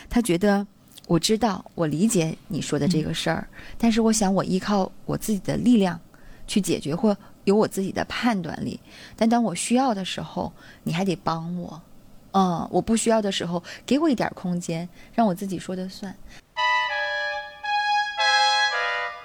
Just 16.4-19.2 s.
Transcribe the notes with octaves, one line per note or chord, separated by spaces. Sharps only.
D#5 A5 B5
D5 G#5
G#5
C5 E5 G#5
B4 D5 D#5 F5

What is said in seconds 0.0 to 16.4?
他觉得。我知道，我理解你说的这个事儿，但是我想我依靠我自己的力量去解决，或有我自己的判断力。但当我需要的时候，你还得帮我。嗯，我不需要的时候，给我一点空间，让我自己说的算。